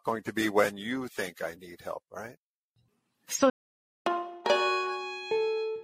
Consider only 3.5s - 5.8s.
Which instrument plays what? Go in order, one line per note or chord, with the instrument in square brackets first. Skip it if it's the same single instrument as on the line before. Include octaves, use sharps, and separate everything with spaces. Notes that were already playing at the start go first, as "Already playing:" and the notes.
[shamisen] F4
[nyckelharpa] F#4 G#5 [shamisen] A#4 D5
[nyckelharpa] G#5
[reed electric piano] A4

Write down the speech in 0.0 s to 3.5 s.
going to be when you think I need help, right? So